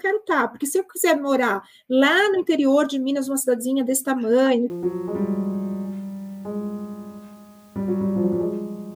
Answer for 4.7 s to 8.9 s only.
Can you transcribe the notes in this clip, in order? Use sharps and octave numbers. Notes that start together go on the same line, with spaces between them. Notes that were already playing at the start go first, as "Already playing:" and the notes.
Already playing: F3
F#3
G#3
G3
G#3
G3
F#3
G3
F3
F#3
G3
G#3